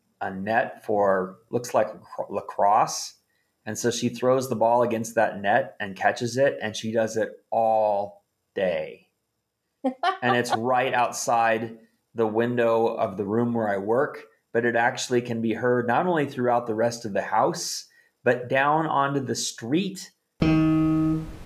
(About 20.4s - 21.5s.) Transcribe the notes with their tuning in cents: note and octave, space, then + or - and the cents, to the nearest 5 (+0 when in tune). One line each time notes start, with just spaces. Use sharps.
D#3 +25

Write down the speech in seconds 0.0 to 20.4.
a net for looks like lacrosse and so she throws the ball against that net and catches it and she does it all day and it's right outside the window of the room where I work but it actually can be heard not only throughout the rest of the house but down onto the street